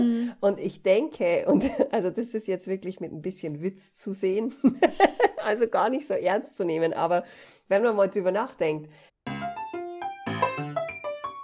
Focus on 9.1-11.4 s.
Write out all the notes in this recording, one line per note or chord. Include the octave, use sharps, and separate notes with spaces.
C#2
F5
A5
F4
G5
A1
C5
D3
E5
D7
D5
C#6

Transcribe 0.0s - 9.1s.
Mhm. Und ich denke, und also das ist jetzt wirklich mit ein bisschen Witz zu sehen, also gar nicht so ernst zu nehmen, aber wenn man mal drüber nachdenkt,